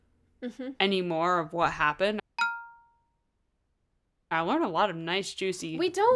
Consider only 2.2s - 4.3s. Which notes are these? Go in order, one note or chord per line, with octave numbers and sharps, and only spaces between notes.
A#5 F6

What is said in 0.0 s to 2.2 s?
hmm any more of what happened.